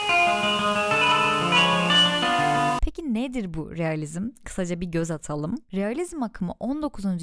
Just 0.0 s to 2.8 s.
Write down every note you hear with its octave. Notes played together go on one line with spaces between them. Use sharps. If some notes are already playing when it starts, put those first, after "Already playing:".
Already playing: G#4
F4
G#3
G#3
G#3
G#3
D3 A4
B4
G#3 A4
D3
F3
B4
G#3 C#5
F3
D4 D5
D4
B3 F4
D3
B3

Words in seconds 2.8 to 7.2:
Peki nedir bu realizm? Kısaca bir göz atalım. Realizm akımı 19.